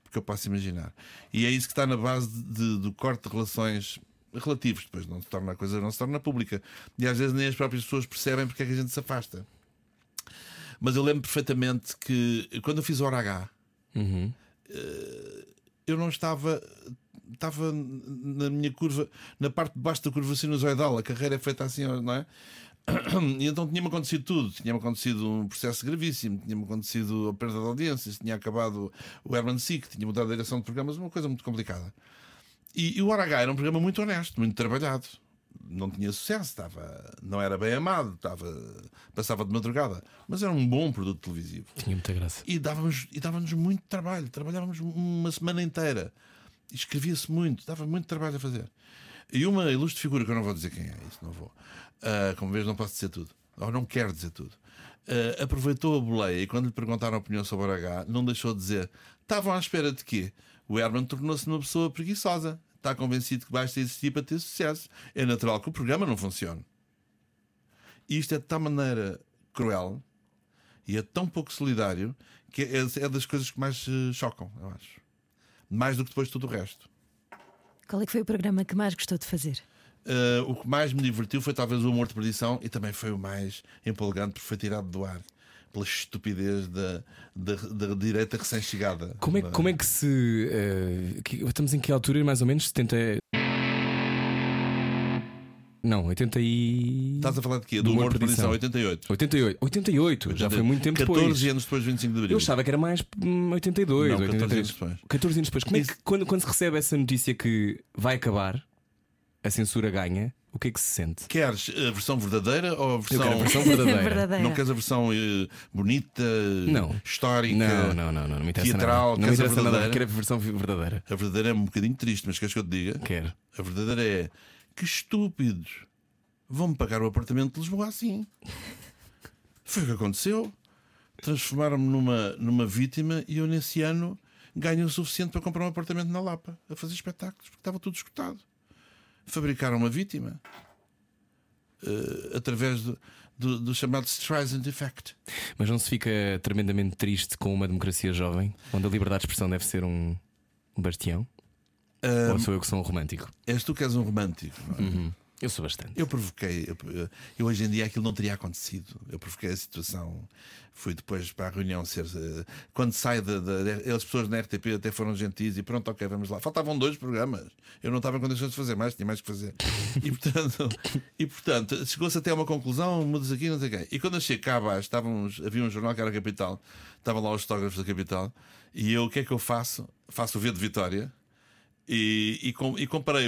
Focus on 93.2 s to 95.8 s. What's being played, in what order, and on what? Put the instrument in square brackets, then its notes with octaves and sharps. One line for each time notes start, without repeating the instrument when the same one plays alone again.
[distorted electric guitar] C3 A3